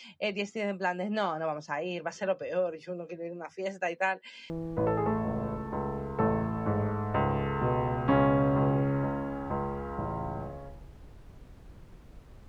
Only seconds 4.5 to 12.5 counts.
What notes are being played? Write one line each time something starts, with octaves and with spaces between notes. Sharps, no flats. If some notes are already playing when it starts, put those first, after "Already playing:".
Already playing: E3
A1 B4
A4
G#4
A3 A4
C#2
C#2
A1 A3 A4
G#2
C#2
B2
C#2 C#3 C#4
C#2
C#2
C#2
A1